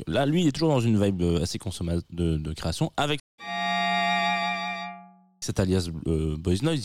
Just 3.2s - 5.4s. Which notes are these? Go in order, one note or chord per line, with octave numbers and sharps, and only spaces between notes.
F#3 F5 G#5 D6 A#6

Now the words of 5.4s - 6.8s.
cet alias euh, Boys Noise.